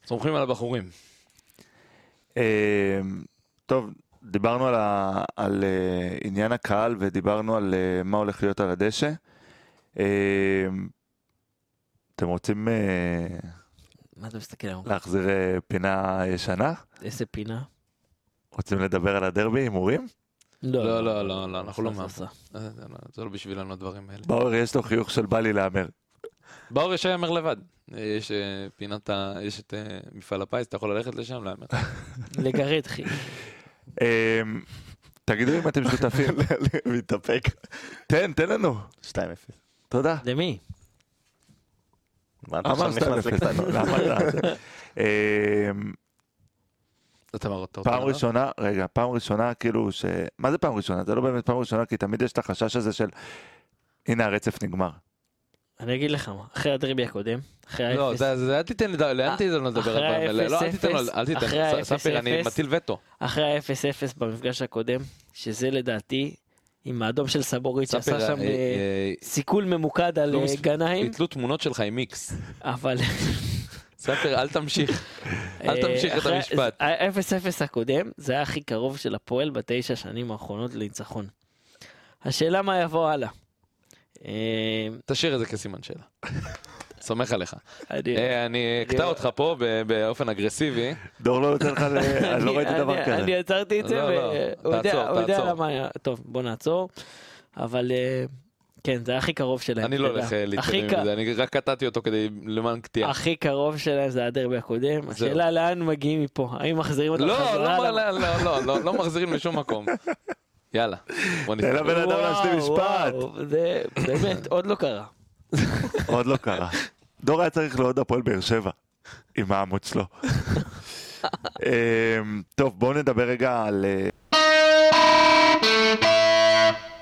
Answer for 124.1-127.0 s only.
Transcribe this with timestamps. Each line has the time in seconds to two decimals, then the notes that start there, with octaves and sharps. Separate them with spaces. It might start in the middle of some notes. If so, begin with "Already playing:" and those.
124.33 D#4
124.92 D#4 E4
125.63 A3
126.02 A2 E5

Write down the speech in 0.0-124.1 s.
סומכים על הבחורים. טוב, דיברנו על, ה, על אה, עניין הקהל ודיברנו על אה, מה הולך להיות על הדשא. אה, אתם רוצים אה, מה אתה מסתכל היום? להחזיר אה, פינה ישנה? איזה פינה? רוצים לדבר על הדרבי, הימורים? לא, לא, לא, לא, אנחנו לא עשה, מה... עשה. אה, זה לא- לא בשבילנו הדברים האלה. באואר יש לו חיוך של בא לי להמר. באור יש להמר לבד. יש פינת ה... יש את מפעל הפיס, אתה יכול ללכת לשם להמר. לגרד חי. אה, תגידו אם אתם שותפים. מתאפק. תן, תן לנו. 2-0. תודה. למי? מה אתה עכשיו נכנס 2-0. לקטנות? רוצה פעם? ראשונה, רגע, פעם ראשונה כאילו ש... מה זה פעם ראשונה? זה לא באמת פעם ראשונה, כי תמיד יש את החשש הזה של... הנה הרצף נגמר. אני אגיד לך מה, אחרי הדרבי הקודם, אחרי לא, האפס, זה- זה אל תיתן לי, לאן תיתן לו לדבר אחרי על דברים האלה? לא, אל תיתן לו, אל תיתן, ספיר, אני 0-0. מטיל וטו. אחרי ה-0-0 במפגש הקודם, שזה לדעתי, עם האדום של סבורית שעשה שם אה, אה, אה, סיכול ממוקד על לא גנאים, יתלו תמונות שלך עם מיקס. אבל... ספיר, אל תמשיך. אל תמשיך את המשפט. ה-0-0 הקודם, זה היה הכי קרוב של הפועל בתשע שנים האחרונות לניצחון. השאלה מה יבוא הלאה. אה, תשאיר את זה כסימן שאלה. סומך עליך. אני- אה, אני אקטע אותך פה באופן אגרסיבי. דור לא נותן לך, אני לא ראיתי אני- דבר כזה. אני עצרתי את זה, לא, לא, והוא יודע-. למה היה, טוב בוא נעצור, אבל אה, כן זה הכי קרוב שלהם, אני לא. הולך להתקדם עם זה, אני רק קטעתי אותו כדי למען קטיעה. הכי קרוב שלהם זה הדרבי הקודם, השאלה לאן מגיעים מפה, האם מחזירים אותם לא, חזרה? לא, לא, לא, לא, לא מחזירים לשום מקום. יאללה, בוא תן. לבן אדם להשלים וואו, משפט. זה באמת עוד לא קרה. עוד לא קרה. דור היה צריך לעוד הפועל באר שבע. עם העמוד שלו. אמ, טוב בואו נדבר רגע על